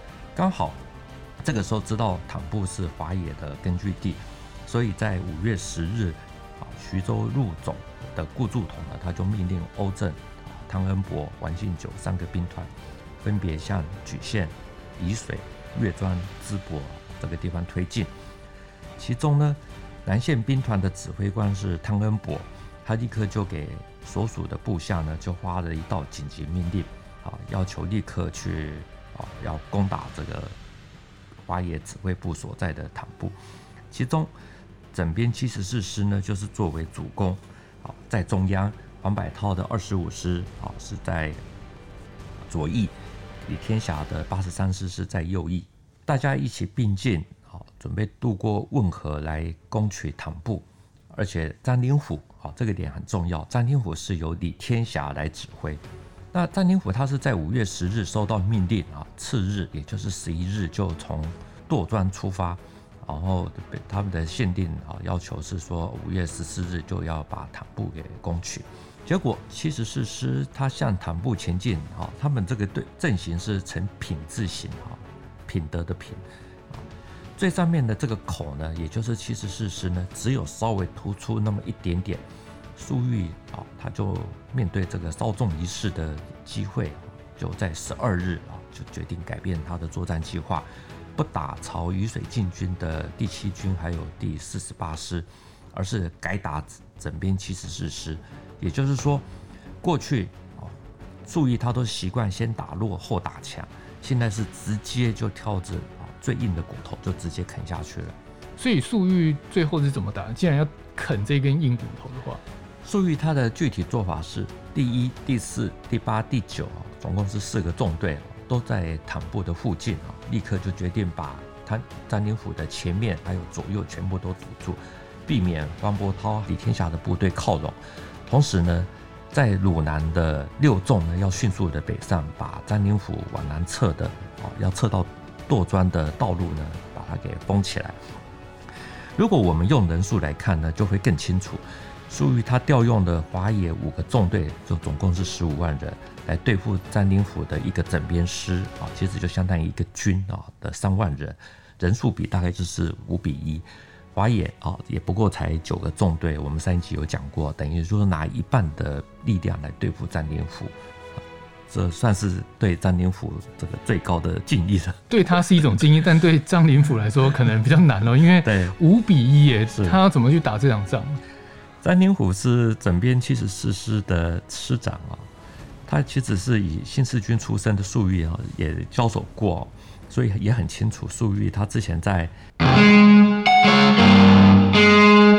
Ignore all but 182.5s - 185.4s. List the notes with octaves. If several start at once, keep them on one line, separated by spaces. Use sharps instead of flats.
E2 C3
G#3
F#5
G#3 C#5
G2 A#3
G#3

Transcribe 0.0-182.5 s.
刚好这个时候知道坦布是华野的根据地，所以在五月十日，啊，徐州路总的顾祝同呢，他就命令欧震、汤恩伯、王敬久三个兵团，分别向莒县、沂水、岳庄、淄博这个地方推进。其中呢，南线兵团的指挥官是汤恩伯，他立刻就给所属的部下呢，就发了一道紧急命令，啊，要求立刻去要攻打这个华野指挥部所在的坦布。其中，整编七十四师呢，就是作为主攻，啊，在中央，黄百韬的二十五师啊是在左翼。李天霞的八十三师是在右翼，大家一起并进，好，准备渡过汶河来攻取坦布。而且张灵甫，好，这个点很重要。张灵甫是由李天霞来指挥。那张灵甫他是在五月十日收到命令啊，次日也就是十一日就从垛庄出发，然后他们的限定啊要求是说五月十四日就要把坦布给攻取。结果七十四师他向坦布前进，啊，他们这个队阵型是呈品字形，哈，品德的品啊，最上面的这个口呢，也就是七十四师呢，只有稍微突出那么一点点。粟裕啊，他就面对这个稍纵一试的机会，就在十二日啊，就决定改变他的作战计划，不打朝雨水进军的第七军还有第四十八师，而是改打整编七十四师。也就是说，过去啊，粟裕他都习惯先打弱后打强，现在是直接就挑着啊最硬的骨头就直接啃下去了。所以粟裕最后是怎么打？既然要啃这根硬骨头的话，粟裕他的具体做法是：第一、第四、第八、第九，总共是四个纵队都在坦布的附近啊，立刻就决定把他张灵甫的前面还有左右全部都堵住，避免王伯涛、李天霞的部队靠拢。同时呢，在鲁南的六纵呢，要迅速的北上，把张灵甫往南撤的啊，要撤到垛庄的道路呢，把它给封起来。如果我们用人数来看呢，就会更清楚。粟裕他调用的华野五个纵队，就总共是十五万人，来对付张灵甫的一个整编师啊，其实就相当于一个军啊的三万人，人数比大概就是五比一。华野啊，也不过才九个纵队，我们上一集有讲过，等于说拿一半的力量来对付张灵甫，这算是对张灵甫这个最高的敬意了。对他是一种敬意，但对张灵甫来说可能比较难哦，因为五比一耶，他要怎么去打这场仗？张灵甫是整编七十四师的师长啊，他其实是以新四军出身的粟裕啊，也交手过，所以也很清楚粟裕他之前在。